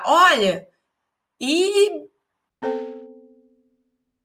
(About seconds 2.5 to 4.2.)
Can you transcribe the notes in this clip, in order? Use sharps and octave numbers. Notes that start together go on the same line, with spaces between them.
B3 C4 A4 C5 G5